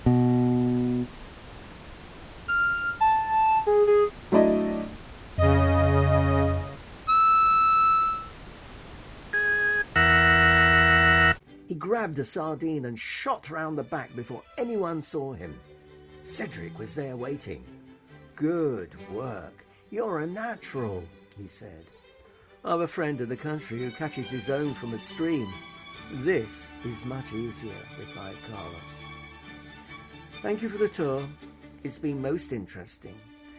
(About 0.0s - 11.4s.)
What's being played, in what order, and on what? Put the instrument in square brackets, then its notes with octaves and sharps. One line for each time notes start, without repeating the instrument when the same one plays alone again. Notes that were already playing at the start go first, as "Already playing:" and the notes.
[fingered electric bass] B2
[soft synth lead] F6
A5
G#4
G#4
[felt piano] F#3 A3 D4 E4 D5 D#5
[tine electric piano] F2 [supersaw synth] C#3 D#5
[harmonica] E6
[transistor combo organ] G#4
E2 A#4 E5 F#5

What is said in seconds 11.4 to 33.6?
He grabbed a sardine and shot round the back before anyone saw him. Cedric was there waiting. Good work. You're a natural, he said. I've a friend in the country who catches his own from a stream. This is much easier, replied Carlos. Thank you for the tour. It's been most interesting.